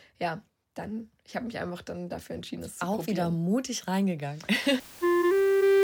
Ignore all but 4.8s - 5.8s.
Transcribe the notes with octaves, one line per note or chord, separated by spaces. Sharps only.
F4
F4
G4
G4